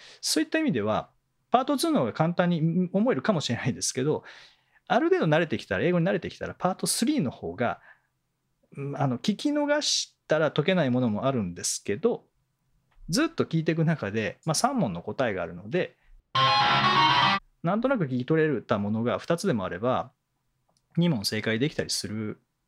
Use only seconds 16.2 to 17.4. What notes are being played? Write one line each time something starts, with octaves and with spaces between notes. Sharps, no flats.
C3
G#5
C#2
F#4
D#4
C#3
G3